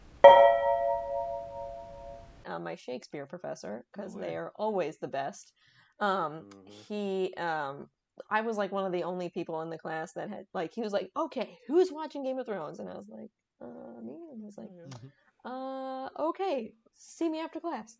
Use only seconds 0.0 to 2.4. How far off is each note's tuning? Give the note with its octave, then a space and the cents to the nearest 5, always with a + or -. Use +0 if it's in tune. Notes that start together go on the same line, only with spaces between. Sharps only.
C#5 +25 F5 -45 A#5 +0